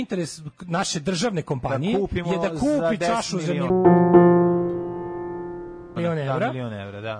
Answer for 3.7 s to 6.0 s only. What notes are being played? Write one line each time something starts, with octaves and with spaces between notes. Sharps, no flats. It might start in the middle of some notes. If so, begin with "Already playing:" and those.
Already playing: F#3
F3
F3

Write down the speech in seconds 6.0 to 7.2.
milion Da, evra. milion evra, da.